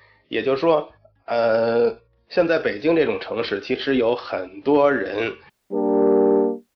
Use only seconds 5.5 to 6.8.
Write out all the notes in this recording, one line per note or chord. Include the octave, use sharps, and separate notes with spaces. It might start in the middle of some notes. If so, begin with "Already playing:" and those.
G3 A#3 D4 G4 A#4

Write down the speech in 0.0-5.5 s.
也就是说，呃，像在北京这种城市，其实有很多人